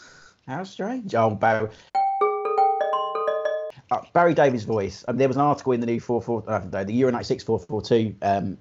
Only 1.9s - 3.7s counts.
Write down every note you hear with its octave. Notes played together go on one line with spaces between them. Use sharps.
G5
G#4
A4
G5
D#5
C6
A4
D#5
D#5